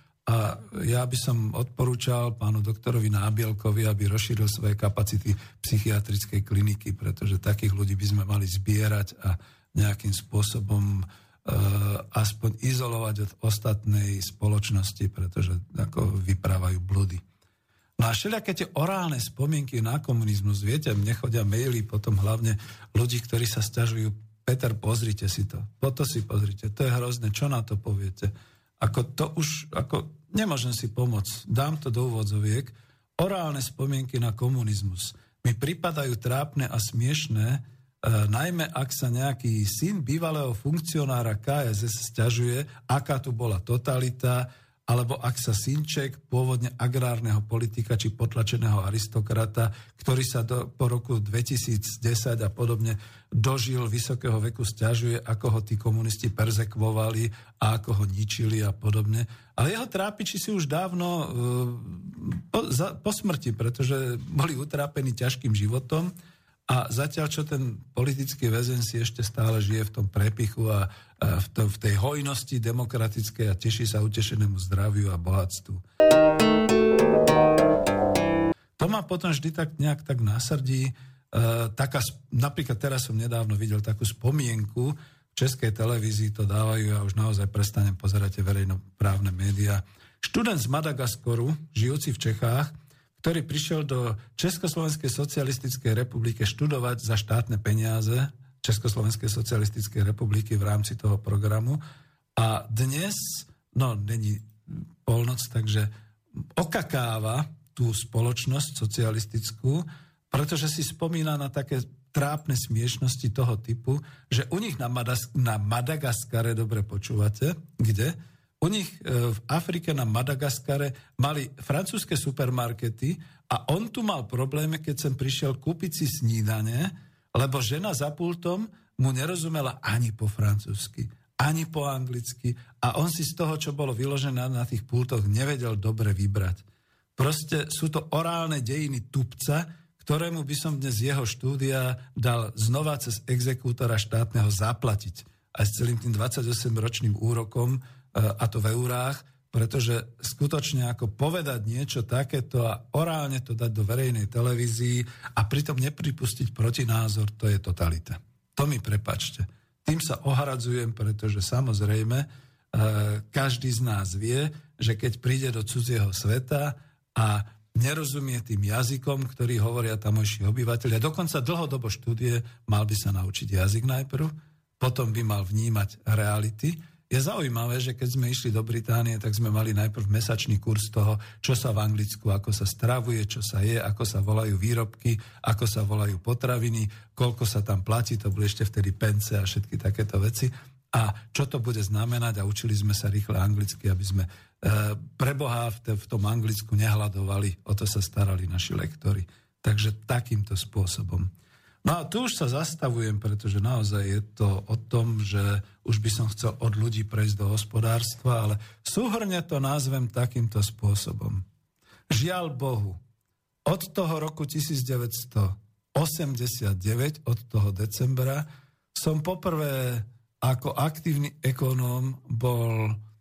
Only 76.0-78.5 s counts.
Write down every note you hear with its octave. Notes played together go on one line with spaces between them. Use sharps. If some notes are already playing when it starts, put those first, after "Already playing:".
Already playing: D#4 G4 B4
D#3
A3
A3 F#4 A4
A4
G4 B4
D#2
B4 D#5
D#3
D#5 F#5
G2 C5 E5
G2
F#5
C5 E5
E3